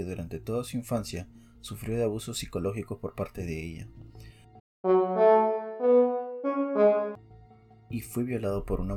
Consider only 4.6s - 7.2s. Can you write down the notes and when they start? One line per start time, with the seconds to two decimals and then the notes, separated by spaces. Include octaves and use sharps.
4.84 F#3
5.16 A3
5.80 B3
6.44 C#4
6.76 G#3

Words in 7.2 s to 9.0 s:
Y fue violado por una